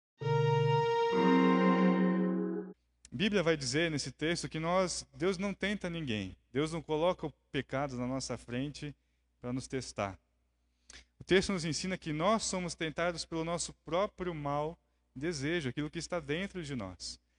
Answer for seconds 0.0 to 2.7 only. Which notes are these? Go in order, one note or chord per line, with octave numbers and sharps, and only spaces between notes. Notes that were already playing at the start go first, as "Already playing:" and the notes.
B2 D3 A#4 A#5
F#3 C4 E4 F#4 G#4